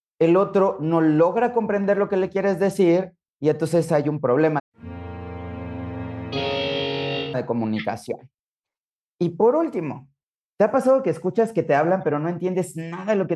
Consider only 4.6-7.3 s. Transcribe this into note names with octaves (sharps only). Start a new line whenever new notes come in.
F2 A2 A#3
C#3 G#4 A#4